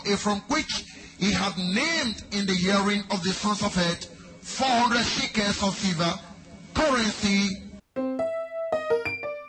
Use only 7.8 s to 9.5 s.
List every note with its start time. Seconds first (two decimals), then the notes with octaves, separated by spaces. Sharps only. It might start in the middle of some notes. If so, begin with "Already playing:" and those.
7.96 C4
8.19 E5
8.72 D#5
8.90 A#4
9.05 D7
9.23 D5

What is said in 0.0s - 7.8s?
Ephron, which he had named in the hearing of the sons of Heth, 400 shekels of silver, currency